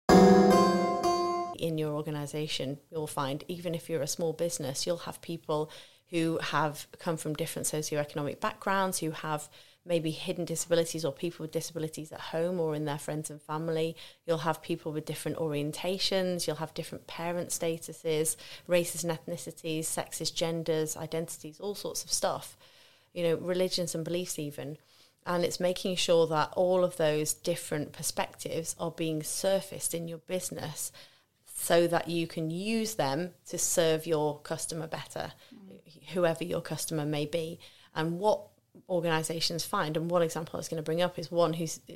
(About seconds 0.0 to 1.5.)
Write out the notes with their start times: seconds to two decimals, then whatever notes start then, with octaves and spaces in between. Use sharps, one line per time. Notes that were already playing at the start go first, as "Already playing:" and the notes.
0.09 C2 E3 F#3 G#3 F5
0.51 F4 C5
1.04 F4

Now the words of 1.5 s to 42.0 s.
in your organisation. You'll find, even if you're a small business, you'll have people who have come from different socioeconomic backgrounds, who have maybe hidden disabilities or people with disabilities at home or in their friends and family. You'll have people with different orientations. You'll have different parent statuses, races and ethnicities, sexes, genders, identities, all sorts of stuff. You know, religions and beliefs, even. And it's making sure that all of those different perspectives are being surfaced in your business so that you can use them to serve your customer better, mm. whoever your customer may be. And what organizations find, and one example I was going to bring up is one who's,